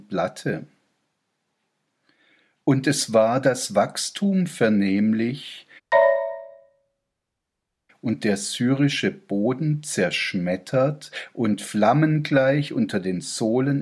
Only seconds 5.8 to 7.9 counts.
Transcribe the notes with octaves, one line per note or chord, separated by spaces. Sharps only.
C#5 D5 E5 A#5 B5 A#6